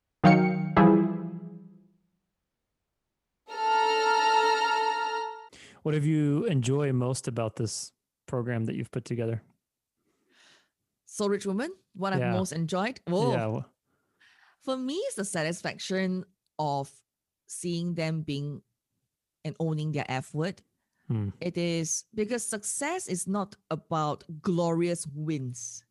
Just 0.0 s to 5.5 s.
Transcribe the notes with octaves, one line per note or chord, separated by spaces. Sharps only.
D#3 F#3 F5 G5 C#7
E3 F3 G3 E4 G#4
A4 A#5 F6